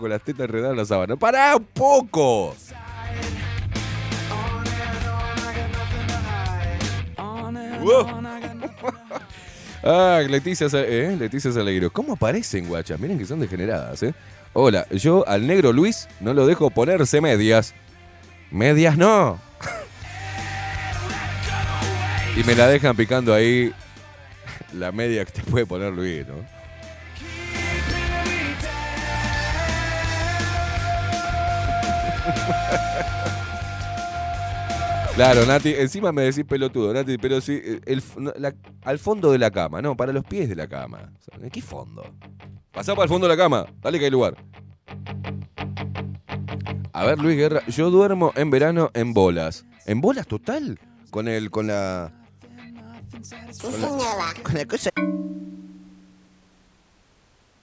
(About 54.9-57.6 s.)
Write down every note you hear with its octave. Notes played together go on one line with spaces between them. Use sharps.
F#3 D4 D#4 D5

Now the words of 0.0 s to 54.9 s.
con las tetas enredadas en la sábana. ¡Pará un poco! Wow. Ah, Leticia, eh, Leticia. ¿Cómo aparecen, guachas? Miren que son degeneradas, ¿eh? Hola, yo al negro Luis no lo dejo ponerse medias. Medias no. y me la dejan picando ahí la media que te puede poner Luis, ¿no? Claro, Nati, encima me decís pelotudo, Nati, pero sí, eh, el, la- al fondo de la cama, no, para los pies de la cama. ¿En qué fondo? Pasá para el fondo de la cama, dale que hay lugar. A ver, Luis Guerra, yo duermo en verano en bolas. ¿En bolas total? Con el, con la. Con la, con la cosa